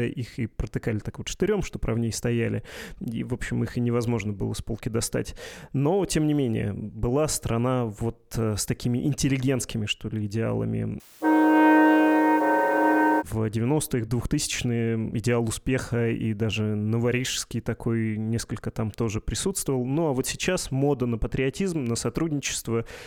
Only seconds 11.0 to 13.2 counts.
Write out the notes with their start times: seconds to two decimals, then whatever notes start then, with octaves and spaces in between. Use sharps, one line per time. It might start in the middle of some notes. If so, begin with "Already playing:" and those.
11.22 G#2 D#3 F#3 D#4
12.38 F2 C#3 F#3 D#4